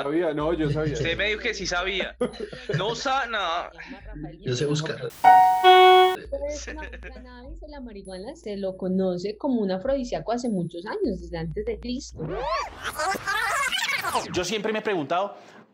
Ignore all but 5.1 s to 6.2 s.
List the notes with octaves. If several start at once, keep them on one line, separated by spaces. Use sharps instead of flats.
F#5 A#5
F#4